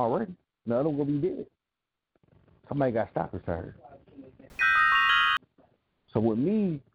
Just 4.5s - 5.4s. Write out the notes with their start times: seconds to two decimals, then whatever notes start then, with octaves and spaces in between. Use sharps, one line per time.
4.59 E6 F#6 G6 A#6 B6 D#7
4.75 D#6 E6 A#6
4.92 C#6 A#6 F7
5.09 F6 G#6 F#7 G7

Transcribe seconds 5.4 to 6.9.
So with me,